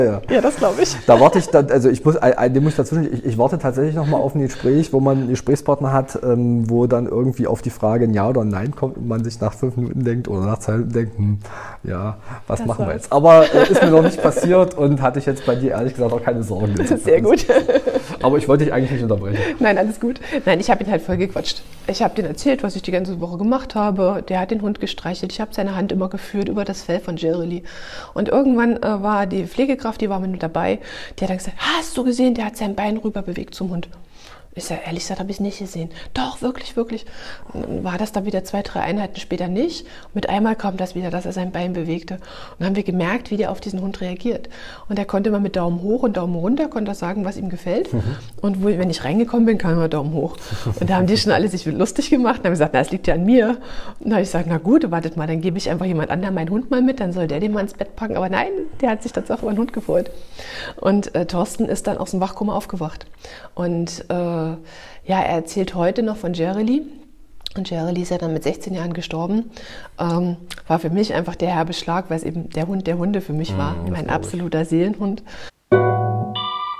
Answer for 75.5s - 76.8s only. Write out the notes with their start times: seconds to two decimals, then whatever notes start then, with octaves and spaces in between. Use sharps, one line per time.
75.72 A2 G3 G#3 F#4 B4 F5
76.36 B5 D6